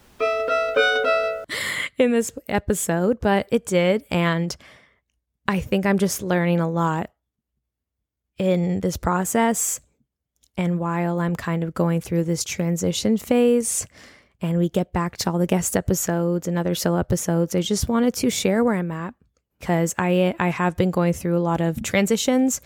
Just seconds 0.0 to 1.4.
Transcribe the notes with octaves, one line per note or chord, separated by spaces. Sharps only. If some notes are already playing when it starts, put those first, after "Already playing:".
A4 E5
B4 E5
A4 C#5 F#5
B4 E5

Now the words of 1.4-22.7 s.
in this episode, but it did. And I think I'm just learning a lot in this process. And while I'm kind of going through this transition phase and we get back to all the guest episodes and other solo episodes, I just wanted to share where I'm at because I I have been going through a lot of transitions